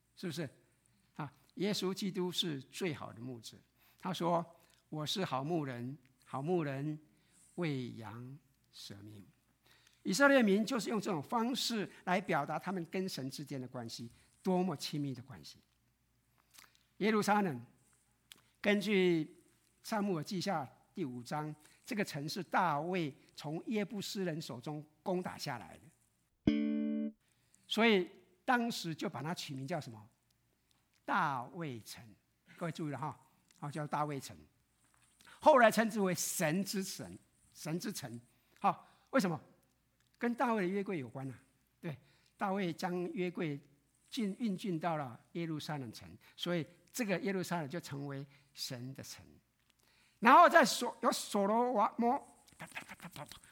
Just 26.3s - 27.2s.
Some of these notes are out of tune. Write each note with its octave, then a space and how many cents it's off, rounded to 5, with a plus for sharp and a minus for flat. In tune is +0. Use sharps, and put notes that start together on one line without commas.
A3 +0 D4 +0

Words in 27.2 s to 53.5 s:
所以当时就把它取名叫什么？大卫城。各位注意了哈，好，叫大卫城。后来称之为神之神，神之城。好，为什么？跟大卫的约柜有关啊，对，大卫将约柜进运进到了耶路撒冷城，所以这个耶路撒冷就成为神的城。然后在所有所罗王摩，